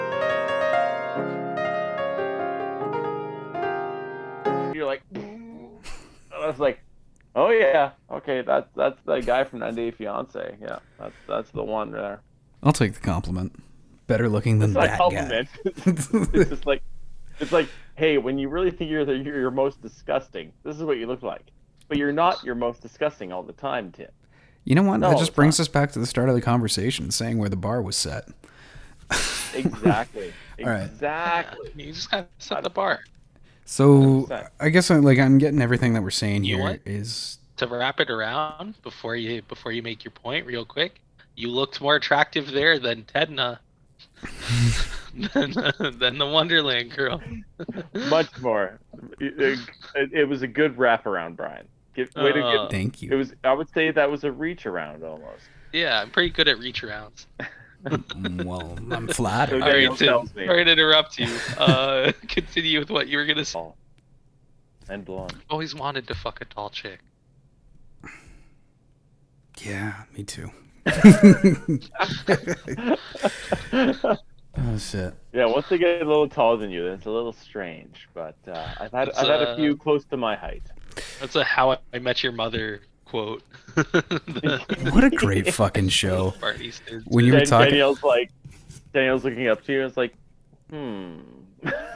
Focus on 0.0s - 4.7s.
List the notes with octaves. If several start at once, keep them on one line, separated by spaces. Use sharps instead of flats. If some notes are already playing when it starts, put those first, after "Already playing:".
Already playing: C3 F3 G#3 A#4 C5
C#5
D#5
C#5
C#5
D#5
F5
C#3 F3 G#3
D#5
F5
D#5
C#5
G4
F4
G4
C3 D#3 G#3 G#4
A#4
G#4
F4
G4
C#3 F3 G#3 G#4